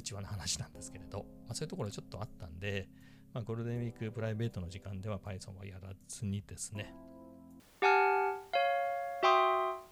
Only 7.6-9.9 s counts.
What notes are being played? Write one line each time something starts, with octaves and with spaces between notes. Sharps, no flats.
G4 F#5 G#5 A5 F6
C#5 F5
F#4 E5 G5 C6 D#6